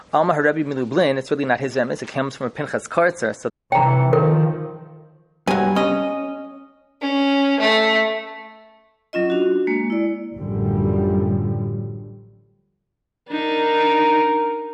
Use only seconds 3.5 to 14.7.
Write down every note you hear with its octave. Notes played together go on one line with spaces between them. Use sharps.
C3 E3 G5 A#5
D#3 F3 A#4
G2 F#3 G#5
C#4 D#5
C#4
A3
F#3 C#4 F4 D#5
D4 F#4
G#3 A#3
E4 D5
A1 F#2 D3 F3 G3
D4 D#4 A#4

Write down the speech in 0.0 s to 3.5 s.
Alma Harabi Milublin, it's really not his emes, it comes from a Pinchas Kartzer, so